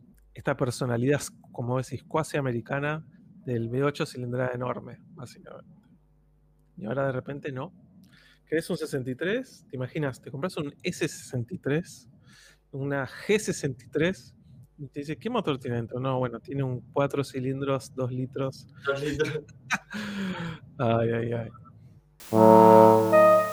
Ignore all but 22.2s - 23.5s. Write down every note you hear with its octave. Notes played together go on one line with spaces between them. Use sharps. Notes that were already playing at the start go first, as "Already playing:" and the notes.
A2 F#3
D#5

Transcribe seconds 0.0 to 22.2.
esta personalidad, como decís, cuasi americana del V8 cilindrada enorme, básicamente. Y ahora de repente no. ¿Querés un 63? ¿Te imaginas? Te compras un S63, una G63 Y te dice, ¿qué motor tiene dentro? No, bueno, tiene un 4 cilindros, 2 litros. 2 litros. ay, ay, ay.